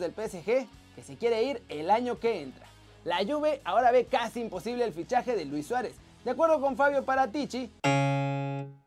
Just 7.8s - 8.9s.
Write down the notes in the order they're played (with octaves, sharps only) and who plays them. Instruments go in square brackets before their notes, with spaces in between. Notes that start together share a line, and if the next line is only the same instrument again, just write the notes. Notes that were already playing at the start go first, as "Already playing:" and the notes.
[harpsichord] C#3